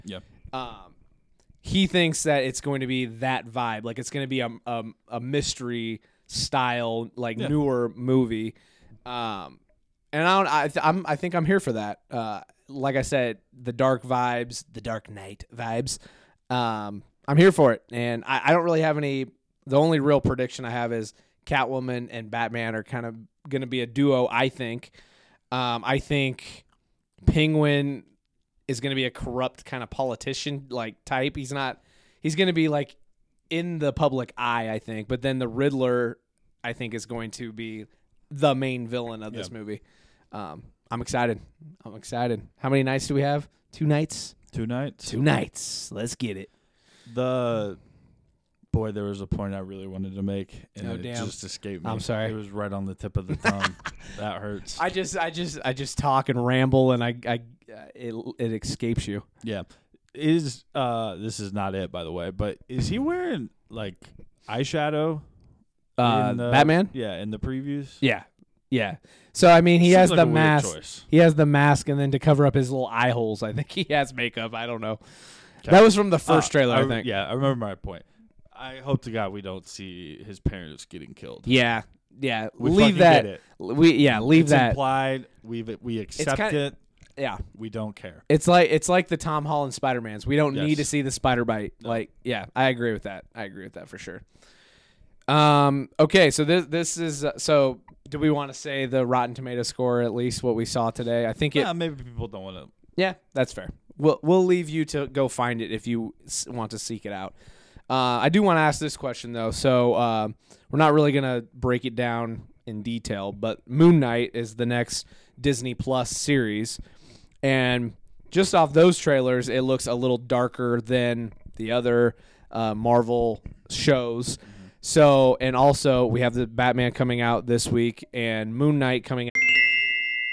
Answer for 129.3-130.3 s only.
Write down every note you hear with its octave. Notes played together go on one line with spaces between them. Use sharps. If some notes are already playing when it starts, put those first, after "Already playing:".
C7
E7
F7
B6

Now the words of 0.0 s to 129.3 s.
Yeah. Um, he thinks that it's going to be that vibe, like it's going to be a, a, a mystery style, like Yeah. newer movie. Um, and I don't, I, th- I'm, I think I'm here for that. Uh, like I said, the dark vibes, the Dark Knight vibes. Um, I'm here for it, and I, I don't really have any. The only real prediction I have is Catwoman and Batman are kind of going to be a duo. I think. Um, I think Penguin is going to be a corrupt kind of politician like type. He's not. He's going to be like in the public eye, I think. But then the Riddler, I think, is going to be the main villain of this Yeah. movie. Um, I'm excited. I'm excited. How many nights do we have? Two nights. Two nights. Two nights. Let's get it. The boy, there was a point I really wanted to make, and Oh, it damn. just escaped me. I'm sorry. It was right on the tip of the tongue. that hurts. I just, I just, I just talk and ramble, and I, I, it, it escapes you. Yeah. Is uh this is not it by the way, but is he wearing like eyeshadow? Uh, the- Batman. Yeah, in the previews. Yeah, yeah. So I mean, he Seems has like the mask. He has the mask, and then to cover up his little eye holes, I think he has makeup. I don't know. Okay. That was from the first Uh, trailer, I, think. Yeah, I remember my point. I hope to God we don't see his parents getting killed. Yeah, yeah. We leave that. We yeah, leave it's that. implied. We we accept kinda- it. yeah, We don't care. it's like it's like the Tom Holland Spider Mans. We don't Yes. need to see the spider bite. Like, yeah, I agree with that. I agree with that for sure. Um. Okay. So this this is uh, so. Do we want to say the Rotten Tomato score at least what we saw today? I think it. Yeah, maybe people don't want to. Yeah, that's fair. We'll we'll leave you to go find it if you want to seek it out. Uh, I do want to ask this question though. So uh, we're not really gonna break it down in detail, but Moon Knight is the next Disney Plus series, and just off those trailers, it looks a little darker than the other uh, Marvel shows. So, and also we have the Batman coming out this week and Moon Knight coming